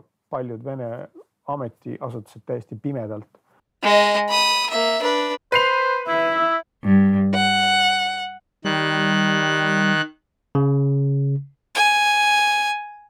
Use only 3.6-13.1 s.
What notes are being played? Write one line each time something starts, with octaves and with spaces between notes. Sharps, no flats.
G#3 D#5
B5 D#6
A#3 E5
D4 B4
B4 C5 C7 F7
E4 E5
G2
F#5
D#3 G3 F#6
C#3
G#5